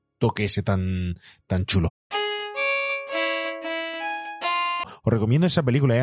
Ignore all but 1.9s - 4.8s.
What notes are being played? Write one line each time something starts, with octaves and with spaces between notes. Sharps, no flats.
G#4
C#5 D6
E4 C#5
E4
G#5
F4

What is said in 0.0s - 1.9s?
toque ese tan, tan chulo.